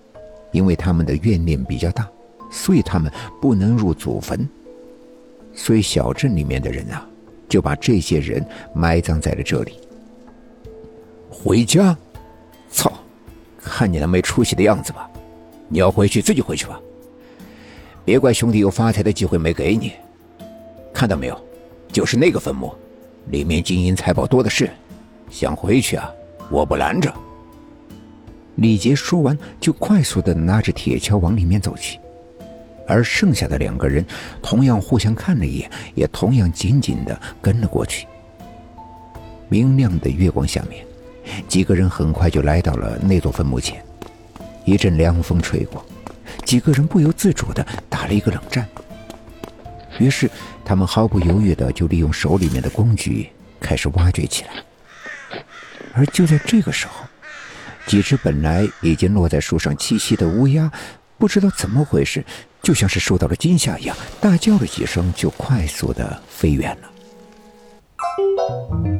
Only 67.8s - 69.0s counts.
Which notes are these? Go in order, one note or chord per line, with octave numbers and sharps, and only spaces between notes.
F5 G5 C6 D6 E6
G4
B4 C#5 E5 F#5 G5
B2
E2 G#2 E3
F#2 D#4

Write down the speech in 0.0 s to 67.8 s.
因为他们的怨念比较大，所以他们不能入祖坟，所以小镇里面的人啊，就把这些人埋葬在了这里。回家，操！看你那没出息的样子吧，你要回去自己回去吧。别怪兄弟有发财的机会没给你，看到没有？就是那个坟墓，里面金银财宝多的是，想回去啊？我不拦着。李杰说完，就快速的拿着铁锹往里面走去，而剩下的两个人同样互相看了一眼，也同样紧紧的跟了过去。明亮的月光下面，几个人很快就来到了那座坟墓前，一阵凉风吹过。几个人不由自主的打了一个冷战，于是他们毫不犹豫的就利用手里面的工具开始挖掘起来。而就在这个时候，几只本来已经落在树上栖息的乌鸦，不知道怎么回事，就像是受到了惊吓一样，大叫了几声，就快速的飞远了。